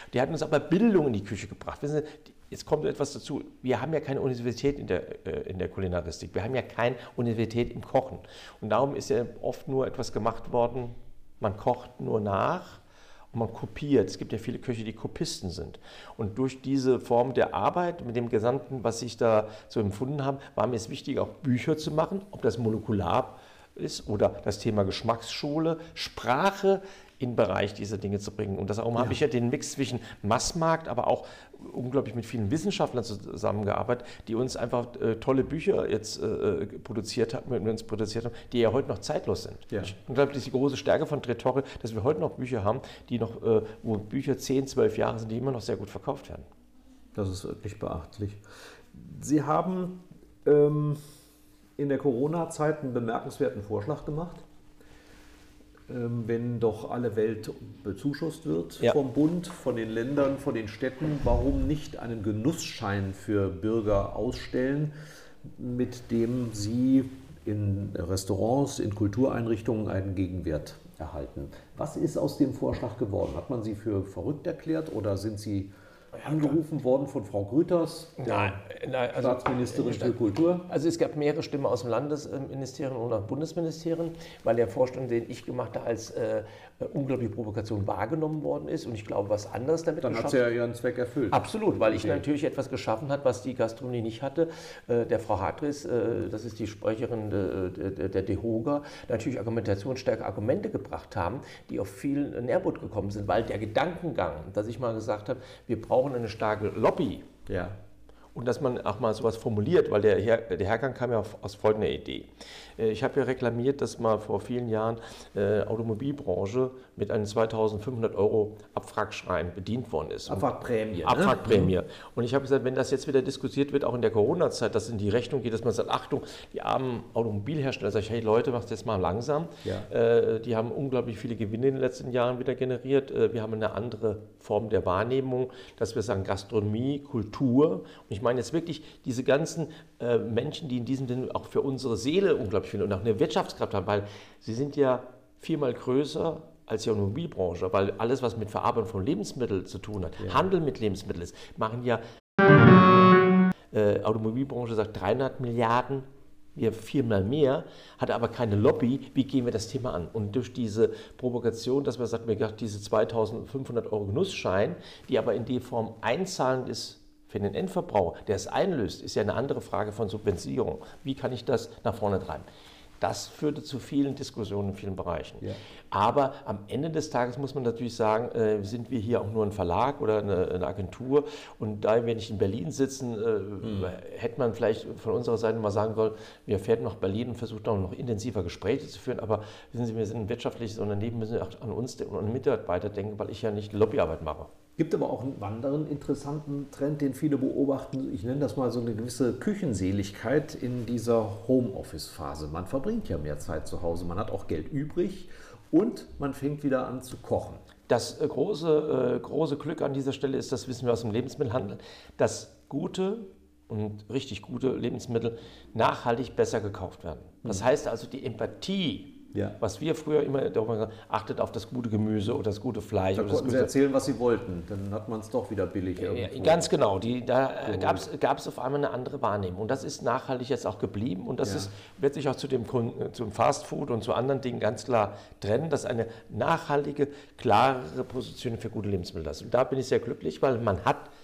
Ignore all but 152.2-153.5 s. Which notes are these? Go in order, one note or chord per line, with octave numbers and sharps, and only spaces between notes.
G3
D3
A#2
F#3